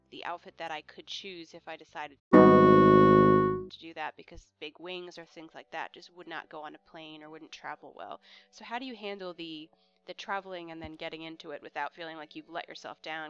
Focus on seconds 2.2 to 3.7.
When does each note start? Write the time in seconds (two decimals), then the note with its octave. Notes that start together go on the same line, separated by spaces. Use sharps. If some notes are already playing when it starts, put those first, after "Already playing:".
2.33 G#1 G3 B3 D#4 F#4